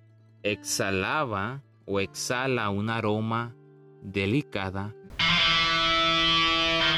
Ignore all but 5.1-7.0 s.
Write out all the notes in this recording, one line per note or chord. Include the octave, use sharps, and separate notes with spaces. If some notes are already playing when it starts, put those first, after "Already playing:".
E3
F3
E3
D#3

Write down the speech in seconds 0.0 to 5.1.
exhalaba o exhala un aroma delicada